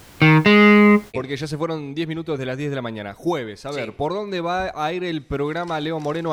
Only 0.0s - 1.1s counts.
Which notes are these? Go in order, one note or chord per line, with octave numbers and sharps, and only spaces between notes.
D#3
G#3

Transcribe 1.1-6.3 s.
Porque ya se fueron 10 minutos de las 10 de la mañana. Jueves, a ver, Sí. ¿por dónde va a ir el programa Leo Moreno?